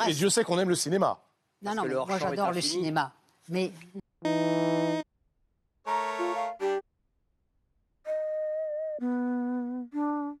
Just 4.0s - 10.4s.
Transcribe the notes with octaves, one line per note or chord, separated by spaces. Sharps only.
E3 D#4
A3 A#4 C#5 A#5
F4
F5
G3 D4 G4
D#5
B3
D4